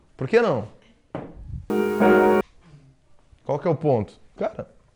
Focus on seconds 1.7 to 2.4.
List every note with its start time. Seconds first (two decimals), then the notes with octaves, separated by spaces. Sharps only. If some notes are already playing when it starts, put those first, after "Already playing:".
Already playing: G#3 D#4 F#4 A#4
2.00 G#3 D#4 F#4 A#4 C#5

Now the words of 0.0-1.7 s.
Por que não?